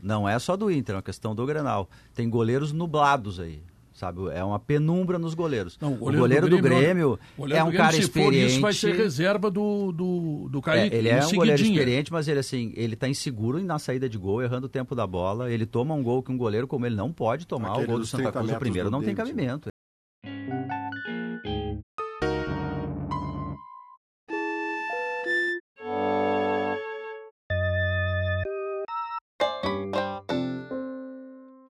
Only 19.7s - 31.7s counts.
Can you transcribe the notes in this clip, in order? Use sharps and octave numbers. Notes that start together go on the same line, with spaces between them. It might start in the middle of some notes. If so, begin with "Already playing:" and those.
G#2 C#4
C3 F#5
F#5 A5
F#6 A6
F3 A#3 G#4
D2 G#2 G#4 G5
A4 D#6
C#2 D#4 F#4 A#4
C#2 F#2 D3
B5 C6
E4 G#4 A5
B4 F5
F4 A6
G2 B3 A4 C#5
F#2 D#5 A6
G4 D#5
A#5 E6
C5 D5 E5 G#5 C7
G2 C#4 G4 B5 D6
G3 C5 G5
C3 F3 D4 G4 A4
C4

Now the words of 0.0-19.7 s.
Não é só do Inter, é uma questão do Grenal. Tem goleiros nublados aí sabe? É uma penumbra nos goleiros. Não, o goleiro, o goleiro do, do Grêmio, goleiro é um Grêmio, cara se experiente. For isso vai ser reserva do, do, do Kaique. É, ele é um goleiro experiente, mas ele assim, ele tá inseguro na saída de gol, errando o tempo da bola. Ele toma um gol que um goleiro como ele não pode tomar. Aquele o gol do Santa Cruz, o primeiro, não tem cabimento.